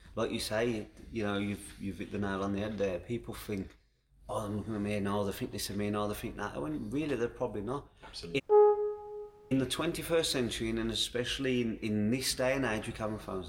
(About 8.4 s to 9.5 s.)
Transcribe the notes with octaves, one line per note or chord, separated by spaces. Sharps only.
G#4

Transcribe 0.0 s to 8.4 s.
like you say, you know, you've you've hit the nail on the head there. People think, oh, I'm looking at me now. They think this of me now. They think that. When really, they're probably not. Absolutely.